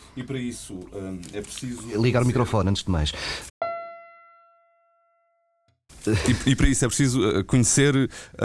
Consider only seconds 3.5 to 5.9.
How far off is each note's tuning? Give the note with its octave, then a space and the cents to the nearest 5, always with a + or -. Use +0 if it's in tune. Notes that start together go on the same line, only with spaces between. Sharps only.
E5 +45